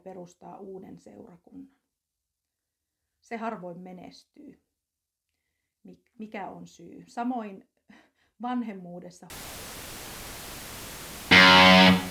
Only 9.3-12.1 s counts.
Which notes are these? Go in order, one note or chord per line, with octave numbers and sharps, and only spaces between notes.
F#2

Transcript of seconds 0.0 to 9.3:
perustaa uuden seurakunnan. Se harvoin menestyy. Mikä on syy? Samoin vanhemmuudessa